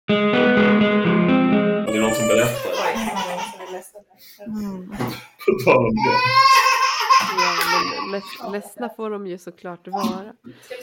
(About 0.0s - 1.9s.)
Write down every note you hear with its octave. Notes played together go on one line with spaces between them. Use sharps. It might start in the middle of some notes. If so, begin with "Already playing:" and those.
G#3
B3
G#3
G#3
F3
C4
G#3